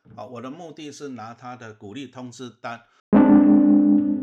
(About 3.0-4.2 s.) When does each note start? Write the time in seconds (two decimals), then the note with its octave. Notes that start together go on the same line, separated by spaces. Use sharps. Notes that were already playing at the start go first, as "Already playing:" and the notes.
3.13 G#3 C4 D4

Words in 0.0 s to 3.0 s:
啊，我的目的是拿他的股利通知单